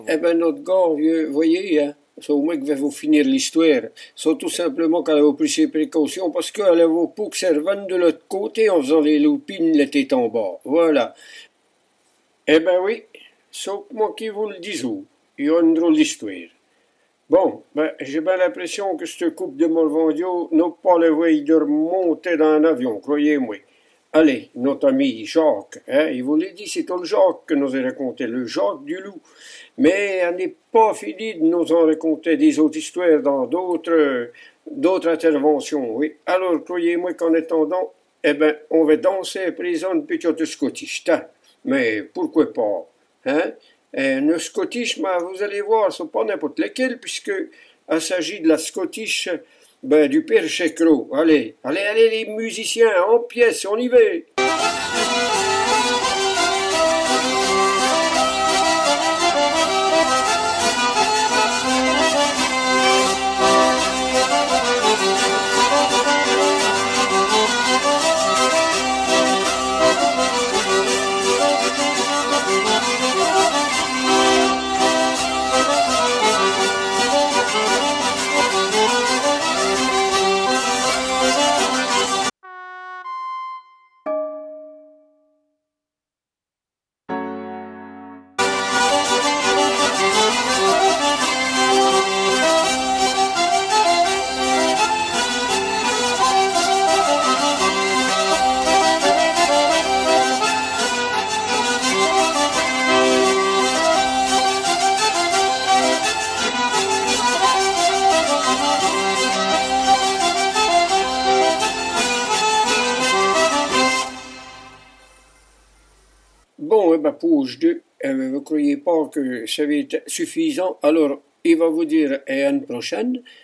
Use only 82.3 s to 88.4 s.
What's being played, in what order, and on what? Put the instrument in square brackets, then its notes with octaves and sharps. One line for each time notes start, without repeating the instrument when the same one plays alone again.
[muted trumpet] F#4
C6
[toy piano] D4 D#5 G#5 D6
[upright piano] F#2 F#3 A3 C#5 F#5